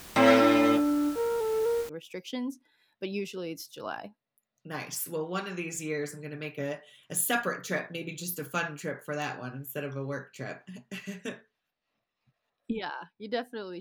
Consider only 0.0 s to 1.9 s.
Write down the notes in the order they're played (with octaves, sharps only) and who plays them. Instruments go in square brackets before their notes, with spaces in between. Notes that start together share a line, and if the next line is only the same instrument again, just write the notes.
[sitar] A2 [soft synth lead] C4
[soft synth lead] D4
A#4
A4
A#4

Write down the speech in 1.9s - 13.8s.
restrictions. But usually it's July. Nice. Well, one of these years, I'm going to make a, a separate trip, maybe just a fun trip for that one instead of a work trip. yeah, you definitely